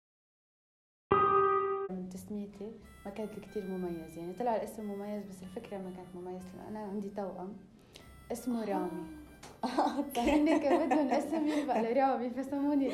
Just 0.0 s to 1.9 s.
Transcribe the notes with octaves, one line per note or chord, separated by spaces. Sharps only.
G4 D#6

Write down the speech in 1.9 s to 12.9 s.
من تسميتي ما كانت كتير مميز يعني طلع الاسم مميز بس الفكرة ما كانت مميز لأنه أنا عندي توأم اسمه رامي. فهن كان بدهم اسم يلبق لرامي فسموني